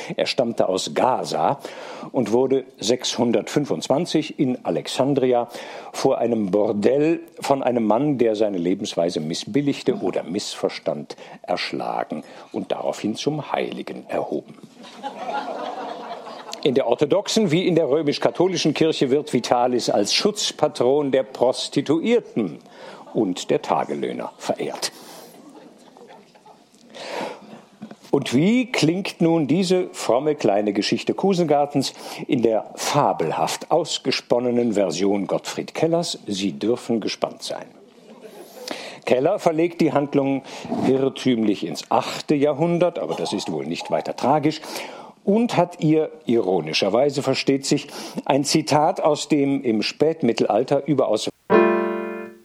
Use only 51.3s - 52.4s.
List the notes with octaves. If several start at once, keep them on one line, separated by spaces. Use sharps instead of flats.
G3 A3 F4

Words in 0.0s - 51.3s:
Er stammte aus Gaza und wurde 625 in Alexandria vor einem Bordell von einem Mann, der seine Lebensweise missbilligte oder missverstand, erschlagen und daraufhin zum Heiligen erhoben. In der orthodoxen wie in der römisch-katholischen Kirche wird Vitalis als Schutzpatron der Prostituierten und der Tagelöhner verehrt. Und wie klingt nun diese fromme kleine Geschichte Kusengartens in der fabelhaft ausgesponnenen Version Gottfried Kellers? Sie dürfen gespannt sein. Keller verlegt die Handlung irrtümlich ins achte Jahrhundert, aber das ist wohl nicht weiter tragisch, und hat ihr, ironischerweise versteht sich, ein Zitat aus dem im Spätmittelalter überaus